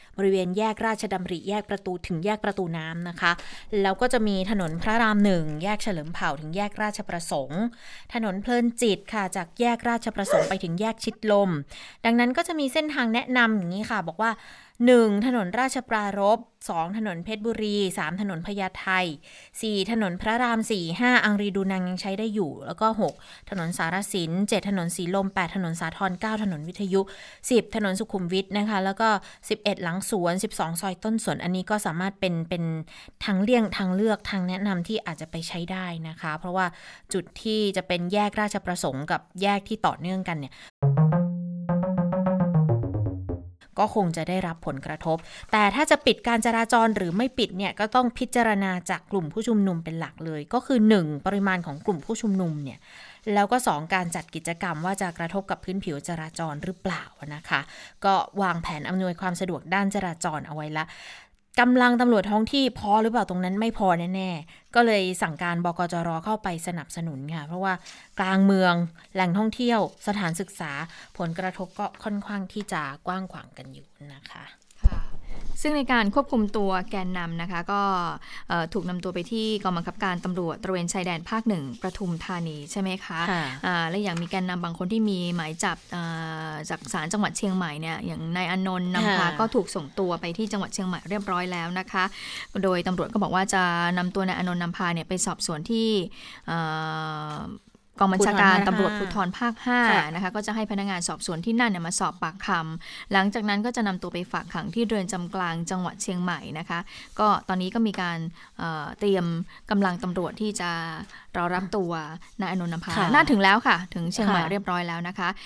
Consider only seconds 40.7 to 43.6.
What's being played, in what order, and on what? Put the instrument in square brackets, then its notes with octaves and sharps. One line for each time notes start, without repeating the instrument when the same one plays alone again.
[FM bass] C#3
D#3
F3
F3
F#3
F3
F#3
F#3
F3
D#3
A#2
F#2
G#2
F#2
F2